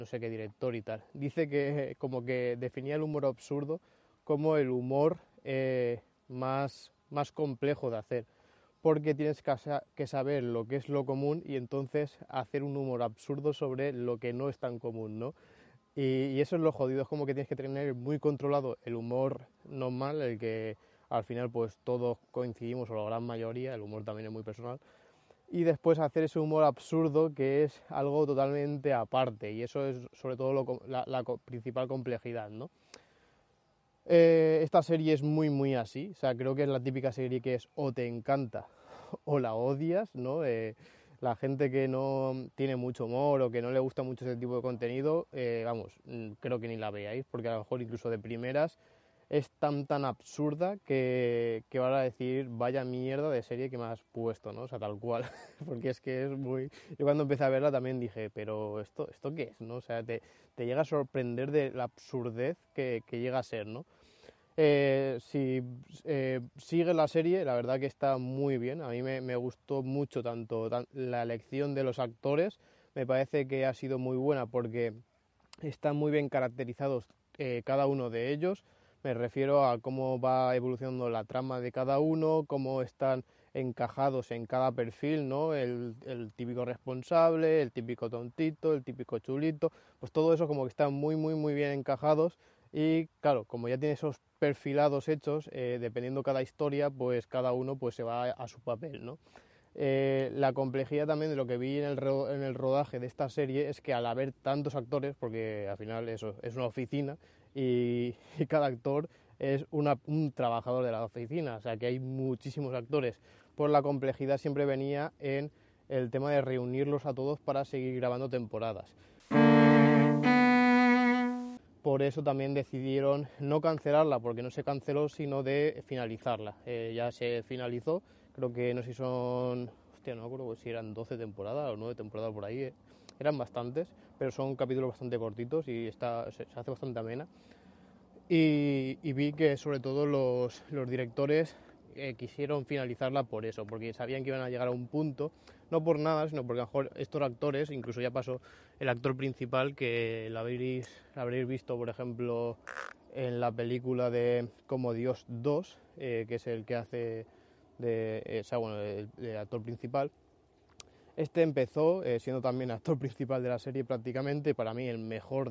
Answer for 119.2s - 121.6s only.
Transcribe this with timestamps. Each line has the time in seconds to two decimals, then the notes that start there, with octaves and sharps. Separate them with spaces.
119.32 D3 A#3
120.24 B3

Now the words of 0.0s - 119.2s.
sé qué director y tal. Dice que como que definía el humor absurdo como el humor eh, más más complejo de hacer porque tienes que saber lo que es lo común y entonces hacer un humor absurdo sobre lo que no es tan común no y, eso es lo jodido es como que tienes que tener muy controlado el humor normal el que al final pues todos coincidimos o la gran mayoría el humor también es muy personal y después hacer ese humor absurdo que es algo totalmente aparte y eso es sobre todo lo, la, la, principal complejidad, ¿no? Eh, esta serie es muy muy así, o sea, creo que es la típica serie que es o te encanta o la odias, ¿no? Eh, la gente que no tiene mucho humor o que no le gusta mucho ese tipo de contenido, eh, vamos, creo que ni la veáis, porque a lo mejor incluso de primeras es tan tan absurda que, que van a decir vaya mierda de serie que me has puesto, ¿no? O sea, tal cual, porque es que es muy... Yo cuando empecé a verla también dije, pero ¿esto, esto qué es, no? O sea, te, te llega a sorprender de la absurdez que, que llega a ser, ¿no? Eh, si eh, sigue la serie, la verdad que está muy bien, a mí me, me gustó mucho tanto tan, la elección de los actores, me parece que ha sido muy buena porque están muy bien caracterizados eh, cada uno de ellos, me refiero a cómo va evolucionando la trama de cada uno, cómo están encajados en cada perfil, ¿no? El, típico responsable, el típico tontito, el típico chulito, pues todo eso como que están muy, muy, muy bien encajados y claro, como ya tiene esos perfilados hechos, eh, dependiendo cada historia, pues cada uno pues se va a, a su papel, ¿no? Eh, la complejidad también de lo que vi en el, en el, rodaje de esta serie es que al haber tantos actores, porque al final eso es una oficina y, cada actor es un trabajador de la oficina, o sea que hay muchísimos actores, por la complejidad siempre venía en el tema de reunirlos a todos para seguir grabando temporadas.